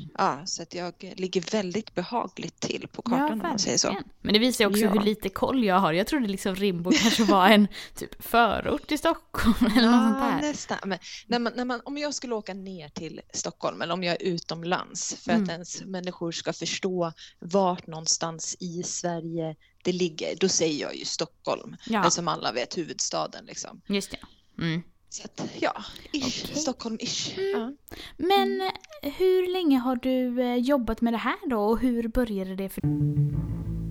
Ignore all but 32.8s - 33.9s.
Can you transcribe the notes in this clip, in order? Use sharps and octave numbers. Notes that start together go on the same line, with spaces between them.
D3 D4
D3
D3
A1
A1
A1